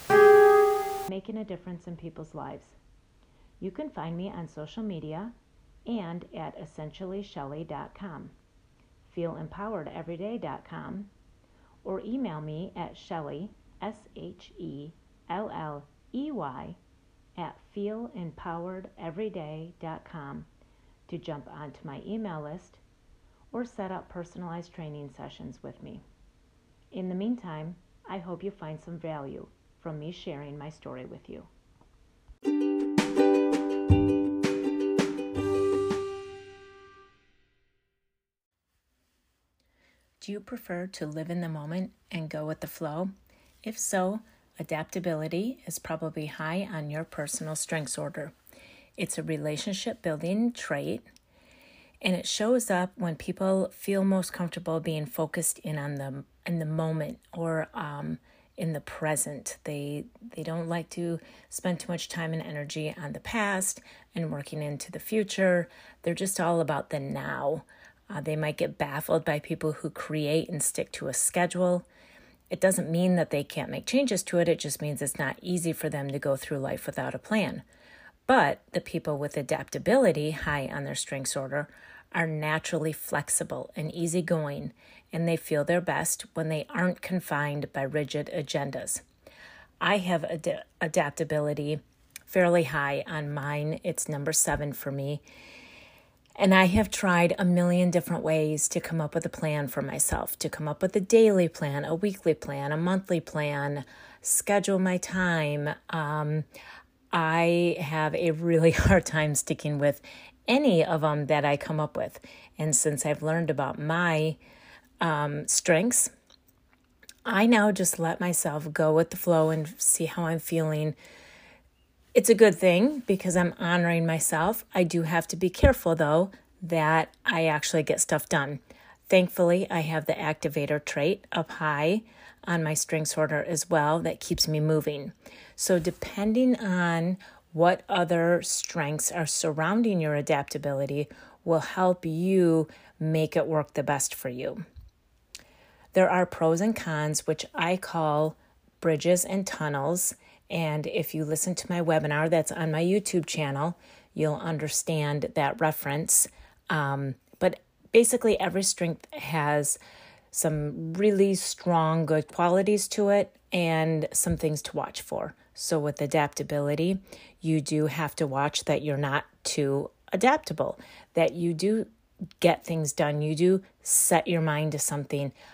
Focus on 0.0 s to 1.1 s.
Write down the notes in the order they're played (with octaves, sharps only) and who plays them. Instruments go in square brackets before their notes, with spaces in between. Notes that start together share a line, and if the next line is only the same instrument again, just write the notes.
[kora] G4 [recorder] G#4